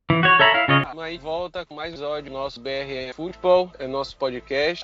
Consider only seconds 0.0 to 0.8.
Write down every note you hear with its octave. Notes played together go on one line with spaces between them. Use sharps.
E3
F#4 C#5
A4 C#5 E5 A#5 B5
E4 F5
C#3 F4 C#5 D#5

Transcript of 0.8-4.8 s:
Estamos aí de volta com mais episódio do nosso BR Futebol, é nosso podcast.